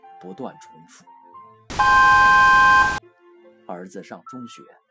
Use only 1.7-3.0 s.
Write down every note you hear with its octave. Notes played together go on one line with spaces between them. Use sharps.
G#5 C6 G6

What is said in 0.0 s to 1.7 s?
不断重复。